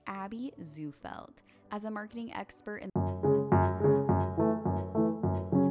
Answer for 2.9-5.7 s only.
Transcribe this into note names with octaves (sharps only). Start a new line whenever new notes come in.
F#2
C#3 G#3
F#2
C#3 G#3
F#2
E3 A3
F#2
E3 A3
F#2
C#3 F#3 C#4